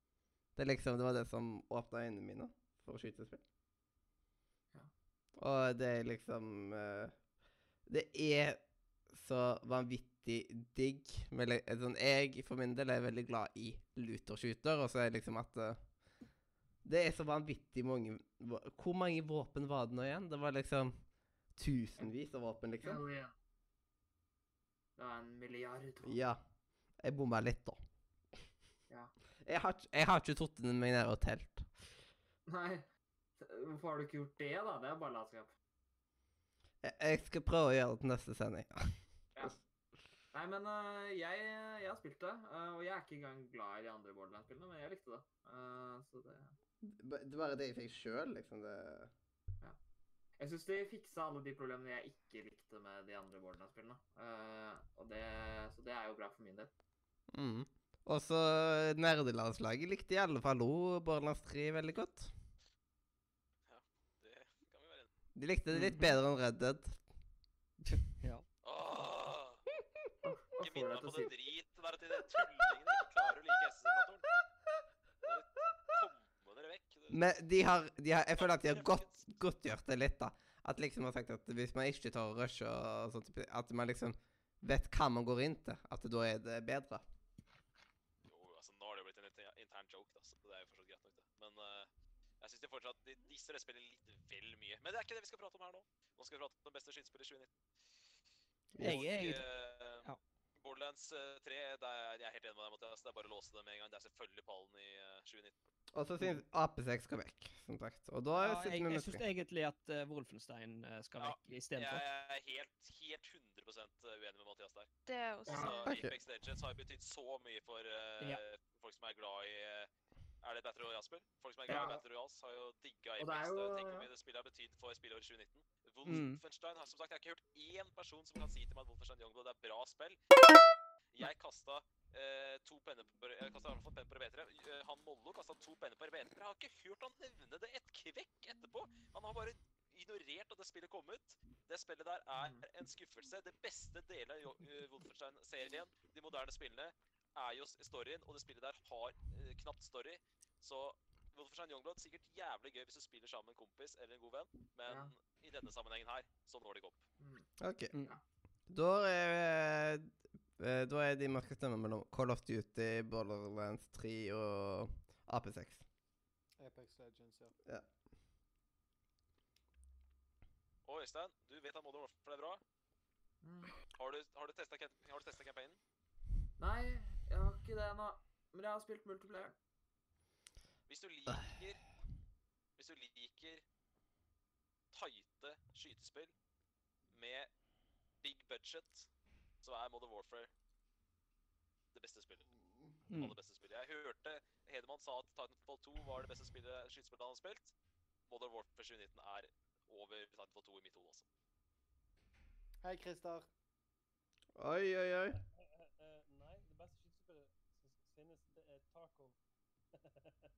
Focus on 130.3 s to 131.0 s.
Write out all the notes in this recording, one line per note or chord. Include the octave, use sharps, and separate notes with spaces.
C#5
C5
E5
D#4
E5